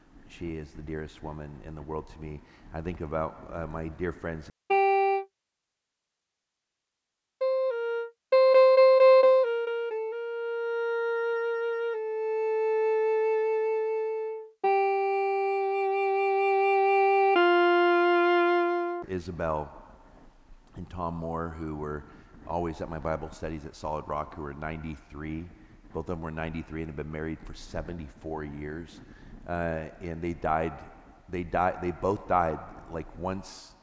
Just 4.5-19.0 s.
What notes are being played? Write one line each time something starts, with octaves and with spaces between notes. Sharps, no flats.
G4
C5
A#4
C5
C5
C5
C5
C5
A#4
A#4
A4
A#4
A4
G4
F4